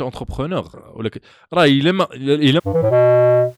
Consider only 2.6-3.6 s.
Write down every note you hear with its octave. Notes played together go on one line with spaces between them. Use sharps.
G2
E3
A2
B2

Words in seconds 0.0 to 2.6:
entrepreneur ولكن راه إلا ما إلا